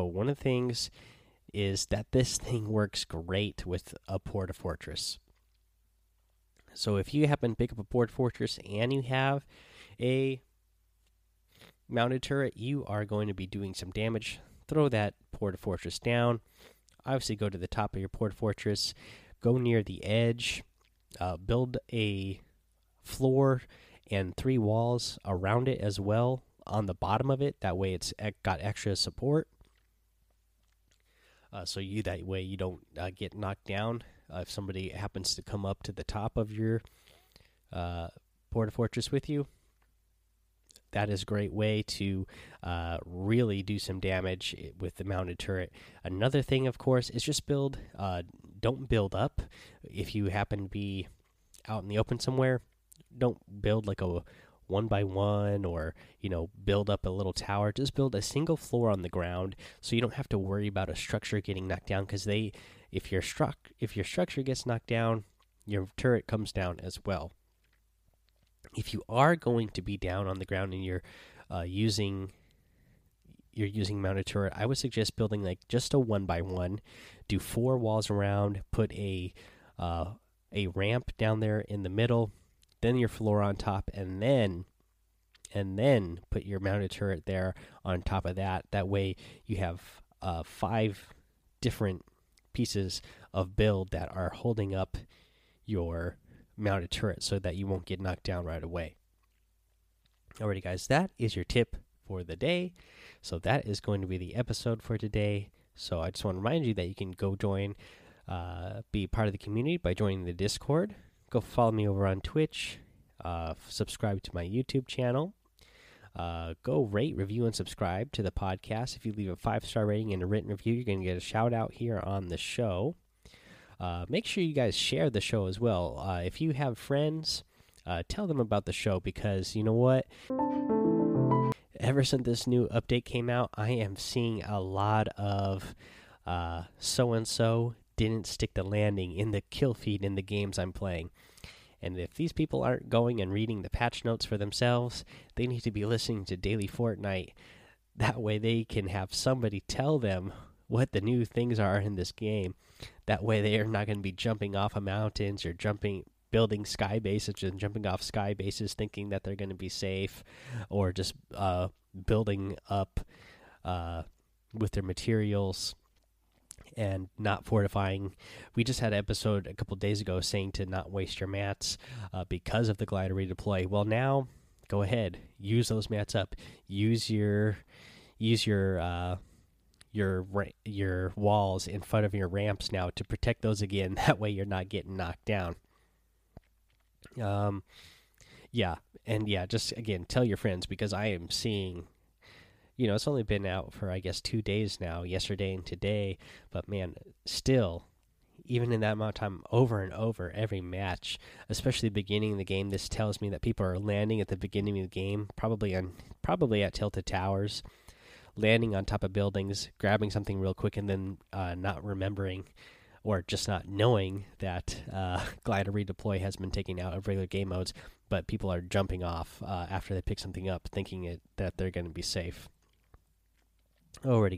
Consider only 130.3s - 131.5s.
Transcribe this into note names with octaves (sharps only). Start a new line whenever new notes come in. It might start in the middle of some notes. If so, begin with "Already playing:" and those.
Already playing: C4
D4 A5
D4
A3
E3
D4
C3
A3 B5